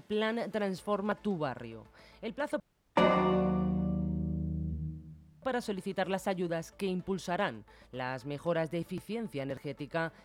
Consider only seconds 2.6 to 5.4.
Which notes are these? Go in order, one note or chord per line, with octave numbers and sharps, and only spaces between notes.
D#2 F#3 C5 D5 A#5